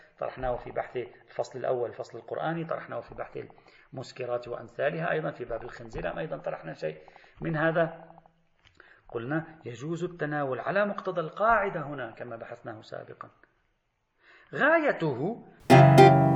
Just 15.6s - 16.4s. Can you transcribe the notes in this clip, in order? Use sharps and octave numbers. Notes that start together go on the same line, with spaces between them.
F#2 C#3 E3 F4 G4
F4 G4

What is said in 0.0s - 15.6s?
طرحناه في بحث الفصل الأول الفصل القرآني. طرحناه في بحث المسكرات وأمثالها أيضا في باب الخنزير أيضا طرحنا شيء من هذا. قلنا يجوز التناول على مقتضى القاعدة هنا كما بحثناه سابقا. غايته